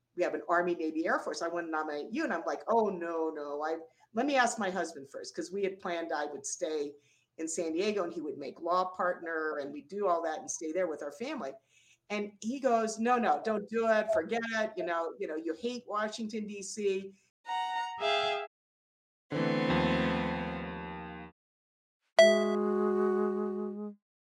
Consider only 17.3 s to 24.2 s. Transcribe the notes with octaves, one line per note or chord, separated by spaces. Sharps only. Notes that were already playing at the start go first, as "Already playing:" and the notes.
F#5 A#5
G#4 E5 F5 G5
D3 E3 A3 B3 C4
D#2 F3
G#3 F#4 E5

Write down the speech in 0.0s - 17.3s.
we have an Army, Navy, Air Force. I want to nominate you. And I'm like, oh, no, no. I Let me ask my husband first because we had planned I would stay in San Diego and he would make law partner and we do all that and stay there with our family. And he goes, no, no, don't do it. Forget it. You know, you know, you hate Washington, D.C.